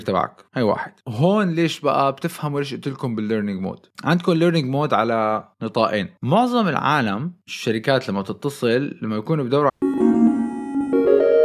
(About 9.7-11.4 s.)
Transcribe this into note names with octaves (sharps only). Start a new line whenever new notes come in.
C#4 F#4
C#4
A#3 D#4
A#3
C#4
C#4
F#4 A#4
G#4 C#5
A#4 D#5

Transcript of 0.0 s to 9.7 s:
تبعك. هي واحد. هون ليش بقى بتفهموا ليش قلت لكم بال learning mode عندكم learning mode على نطاقين. معظم العالم الشركات لما تتصل لما يكونوا بدوروا